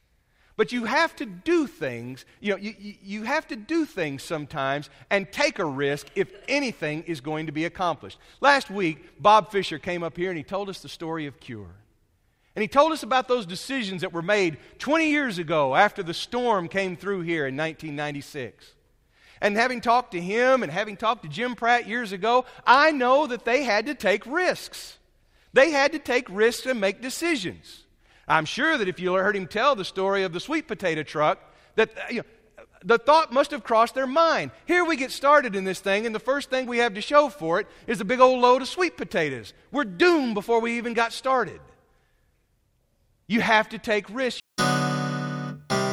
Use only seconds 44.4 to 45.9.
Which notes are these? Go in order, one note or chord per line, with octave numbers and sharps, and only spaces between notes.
D3 F#3 B3 D#4 F#4
C3 D#3 G3